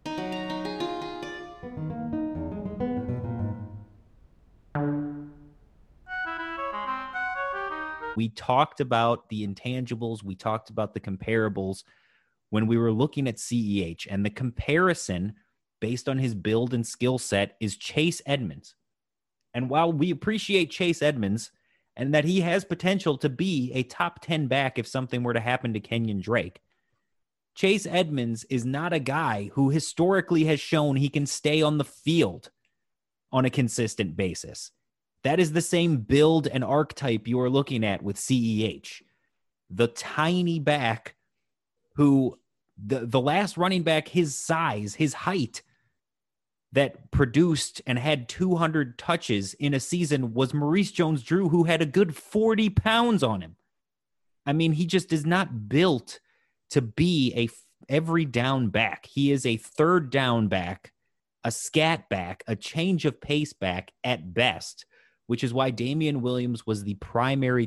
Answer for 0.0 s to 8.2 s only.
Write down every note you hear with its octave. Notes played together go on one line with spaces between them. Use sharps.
D#4
F#3
A#5
D#4
G#4
F4
G#4
D5
B3
D#3
A#3
D#4
E2
G#3
G#3
B3
A2
B2
A#2
G#2
D3
F#5
E4
E4
C#5
G#3
C4
F#5
C#5
G4
D#4
A#4